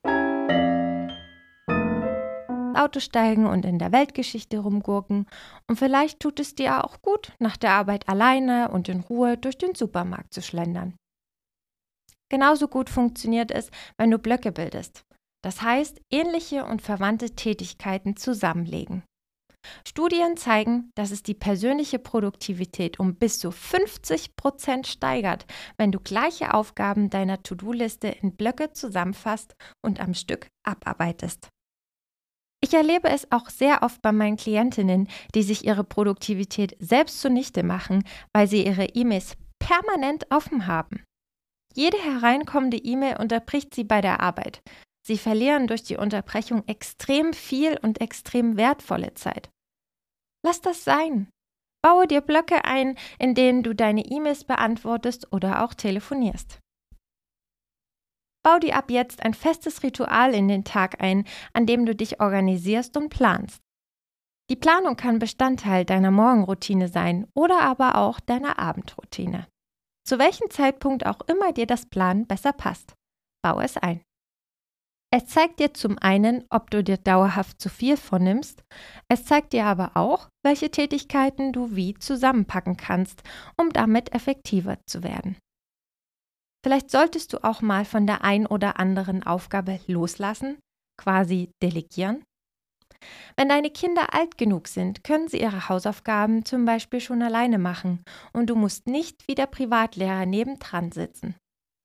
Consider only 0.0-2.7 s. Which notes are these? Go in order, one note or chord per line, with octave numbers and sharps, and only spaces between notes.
C#4 E4 G4 G#5 A#5 G#6
F2 D5 F5 A#6 B6 F#7
G7
F1 A#3 E5 D#6 A6 D#7
C5 E5
B3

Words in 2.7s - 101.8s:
Auto steigen und in der Weltgeschichte rumgurken. Und vielleicht tut es dir auch gut, nach der Arbeit alleine und in Ruhe durch den Supermarkt zu schlendern. Genauso gut funktioniert es, wenn du Blöcke bildest. Das heißt, ähnliche und verwandte Tätigkeiten zusammenlegen. Studien zeigen, dass es die persönliche Produktivität um bis zu 50 Prozent steigert, wenn du gleiche Aufgaben deiner To-Do-Liste in Blöcke zusammenfasst und am Stück abarbeitest. Ich erlebe es auch sehr oft bei meinen Klientinnen, die sich ihre Produktivität selbst zunichte machen, weil sie ihre E-Mails permanent offen haben. Jede hereinkommende E-Mail unterbricht sie bei der Arbeit. Sie verlieren durch die Unterbrechung extrem viel und extrem wertvolle Zeit. Lass das sein. Baue dir Blöcke ein, in denen du deine E-Mails beantwortest oder auch telefonierst. Bau dir ab jetzt ein festes Ritual in den Tag ein, an dem du dich organisierst und planst. Die Planung kann Bestandteil deiner Morgenroutine sein oder aber auch deiner Abendroutine. Zu welchem Zeitpunkt auch immer dir das Plan besser passt. Bau es ein. Es zeigt dir zum einen, ob du dir dauerhaft zu viel vornimmst, es zeigt dir aber auch, welche Tätigkeiten du wie zusammenpacken kannst, um damit effektiver zu werden. Vielleicht solltest du auch mal von der ein oder anderen Aufgabe loslassen, quasi delegieren. Wenn deine Kinder alt genug sind, können sie ihre Hausaufgaben zum Beispiel schon alleine machen und du musst nicht wie der Privatlehrer nebendran sitzen.